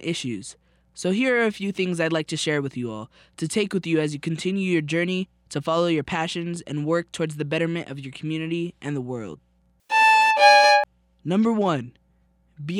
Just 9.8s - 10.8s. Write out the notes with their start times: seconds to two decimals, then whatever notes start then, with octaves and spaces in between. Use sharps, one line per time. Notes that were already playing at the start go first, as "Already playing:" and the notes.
9.92 A5
10.38 D5 G#5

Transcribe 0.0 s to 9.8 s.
issues. So, here are a few things I'd like to share with you all to take with you as you continue your journey to follow your passions and work towards the betterment of your community and the world.